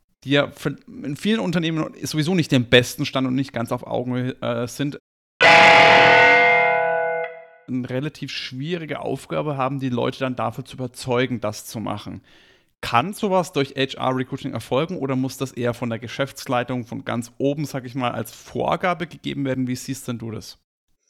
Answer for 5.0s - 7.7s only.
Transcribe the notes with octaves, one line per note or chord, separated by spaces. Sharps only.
B4 E5 F5 G#5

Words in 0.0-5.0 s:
die ja in vielen Unternehmen sowieso nicht den besten Stand und nicht ganz auf Augenhöhe äh, sind,